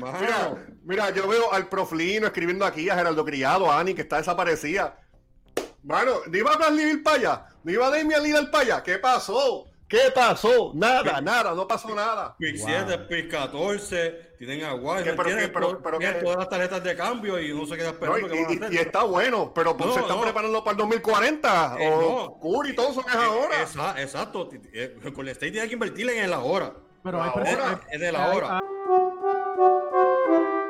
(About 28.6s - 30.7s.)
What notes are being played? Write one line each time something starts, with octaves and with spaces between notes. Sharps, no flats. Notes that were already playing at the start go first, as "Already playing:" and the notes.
Already playing: G4
F#4
G4 F#5
F#4 D5
F#4 C5
E4 G4